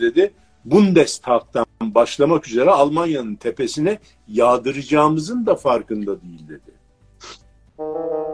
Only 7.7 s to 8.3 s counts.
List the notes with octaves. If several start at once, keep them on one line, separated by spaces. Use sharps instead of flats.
D#3
E3
D#3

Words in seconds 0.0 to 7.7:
dedi Bundestag'dan başlamak üzere Almanya'nın tepesine yağdıracağımızın da farkında değil dedi.